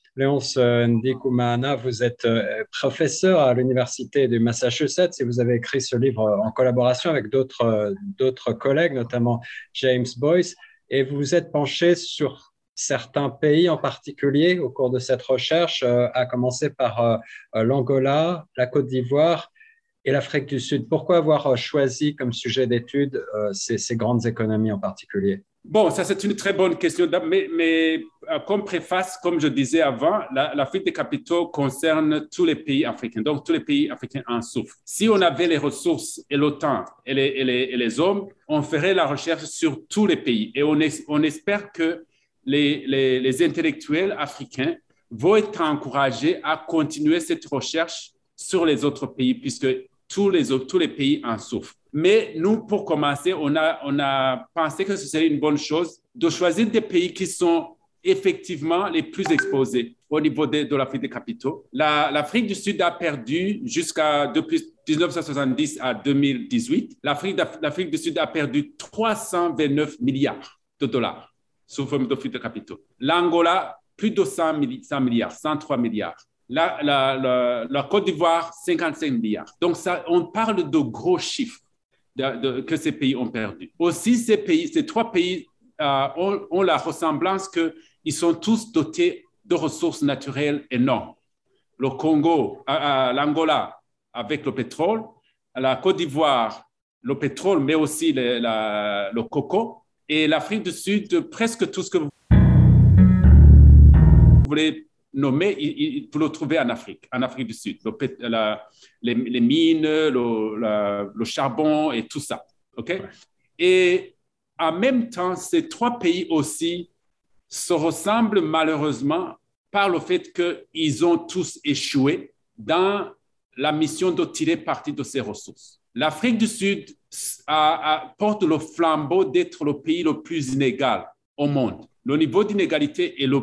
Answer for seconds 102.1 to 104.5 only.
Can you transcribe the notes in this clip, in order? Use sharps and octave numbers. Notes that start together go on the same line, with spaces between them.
B1 F#2 D#3 E3
F#3
D2 A#2
A#1 D#2 A#2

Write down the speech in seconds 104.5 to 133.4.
voulez nommer, il, faut le trouver en Afrique, en Afrique du Sud. les, mines, le, charbon et tout ça. OK? Et en même temps, ces trois pays aussi se ressemblent malheureusement par le fait qu'ils ont tous échoué dans la mission de tirer parti de ces ressources. L'Afrique du Sud porte le flambeau d'être le pays le plus inégal au monde le niveau d'inégalité,